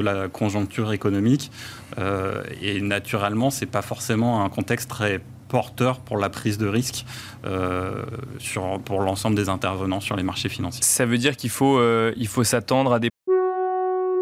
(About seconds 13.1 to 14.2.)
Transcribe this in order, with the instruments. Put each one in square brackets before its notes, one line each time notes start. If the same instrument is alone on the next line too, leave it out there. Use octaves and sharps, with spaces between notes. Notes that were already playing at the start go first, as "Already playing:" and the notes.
[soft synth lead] F#4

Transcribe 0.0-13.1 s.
la conjoncture économique. et naturellement, ce n'est pas forcément un contexte très porteur pour la prise de risque euh, sur, pour l'ensemble des intervenants sur les marchés financiers. Ça veut dire qu'il faut, euh, il faut s'attendre à des